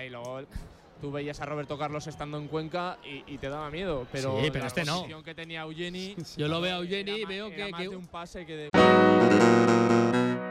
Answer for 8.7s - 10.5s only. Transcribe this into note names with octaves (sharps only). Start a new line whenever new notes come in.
G#2 F#3 B3 D#4 F#4
A#2
G#2
A#2
A#2
A#2
B2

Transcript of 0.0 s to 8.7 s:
Y luego tú veías a Roberto Carlos estando en Cuenca y, y te daba miedo. Pero, Sí, pero la este no. que tenía Eugeni. Yo lo veo a Eugeni y veo que, más que, de un pase que de